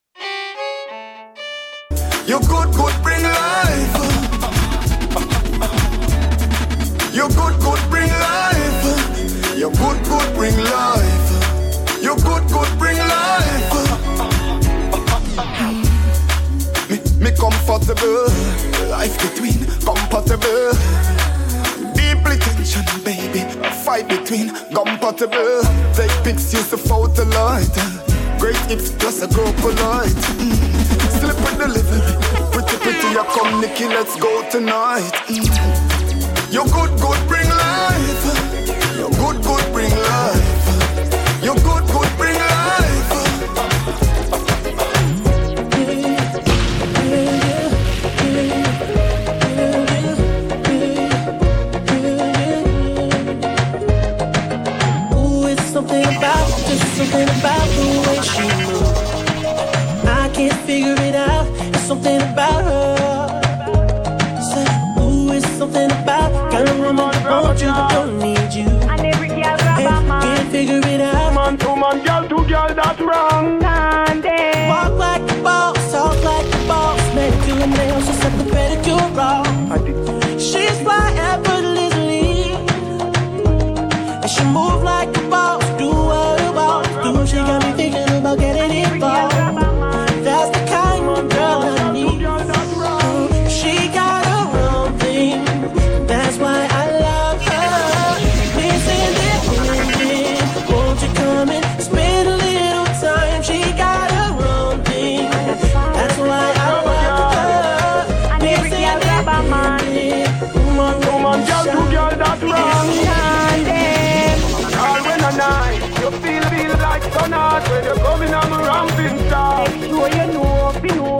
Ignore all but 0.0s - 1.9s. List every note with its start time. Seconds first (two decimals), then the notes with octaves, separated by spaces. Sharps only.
0.17 F#4 G4
0.56 G#4 C#5
0.88 A3
1.36 D5